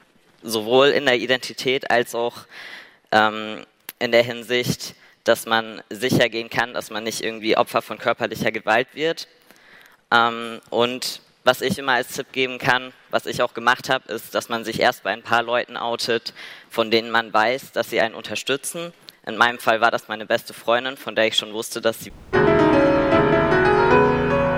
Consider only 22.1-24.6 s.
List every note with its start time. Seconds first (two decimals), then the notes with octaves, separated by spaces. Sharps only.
22.33 E1 D#2 C#3 G#3 F#4
22.47 E4
22.59 D#4
22.73 C#4
23.12 E1 D#2 C#3 E4
23.32 E4
23.51 F#4
23.65 G#4
23.78 A#4
23.91 E1 E2 C#3 G#3 B4
24.30 C#5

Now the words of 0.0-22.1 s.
sowohl in der Identität als auch ähm, in der Hinsicht, dass man sicher gehen kann, dass man nicht irgendwie Opfer von körperlicher Gewalt wird. Ähm, und was ich immer als Tipp geben kann, was ich auch gemacht habe, ist, dass man sich erst bei ein paar Leuten outet, von denen man weiß, dass sie einen unterstützen. In meinem Fall war das meine beste Freundin, von der ich schon wusste, dass sie